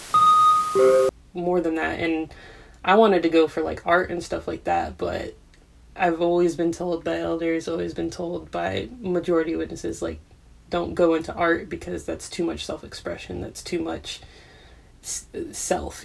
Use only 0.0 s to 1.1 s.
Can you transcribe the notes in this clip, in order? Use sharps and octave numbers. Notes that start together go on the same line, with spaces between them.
D#6
G4 C5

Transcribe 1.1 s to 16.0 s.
more than that. And I wanted to go for like art and stuff like that, but I've always been told by elders, always been told by majority witnesses, like don't go into art because that's too much self expression. That's too much self.